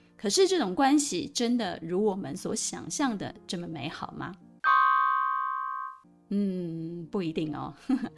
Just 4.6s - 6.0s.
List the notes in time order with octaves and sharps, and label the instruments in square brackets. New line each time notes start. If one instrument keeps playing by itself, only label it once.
[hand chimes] C6 C#6 D#6 G6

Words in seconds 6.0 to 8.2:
嗯，不一定哦。